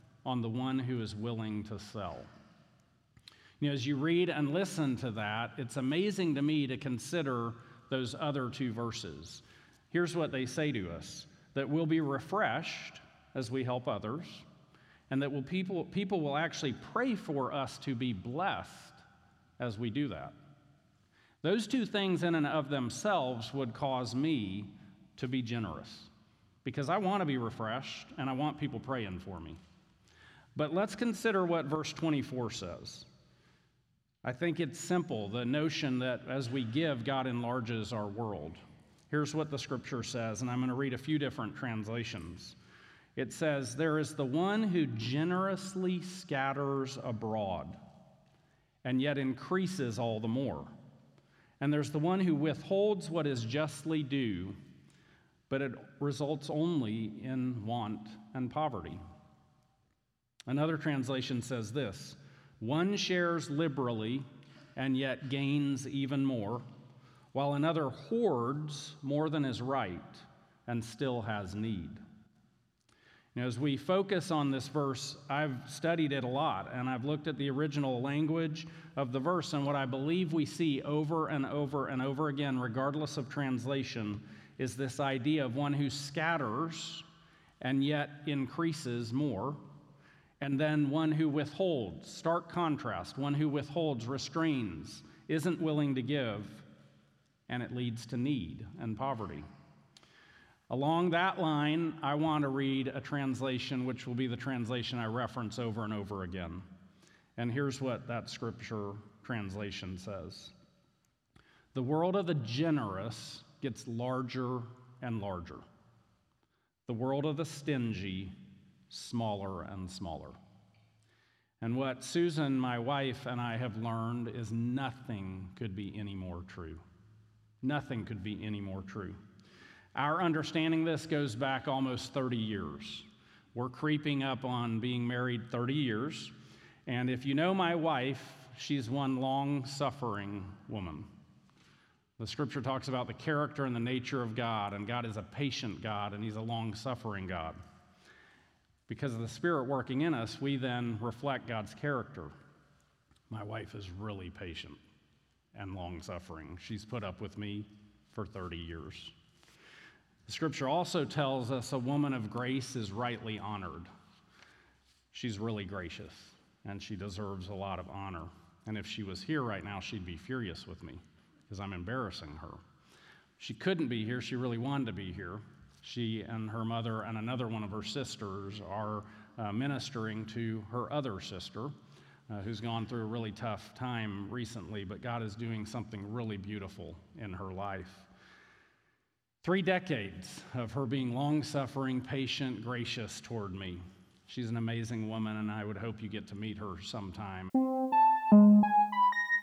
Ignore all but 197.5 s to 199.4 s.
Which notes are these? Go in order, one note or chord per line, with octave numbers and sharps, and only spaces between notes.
C4
A5
G#3
G#5
B5
A#6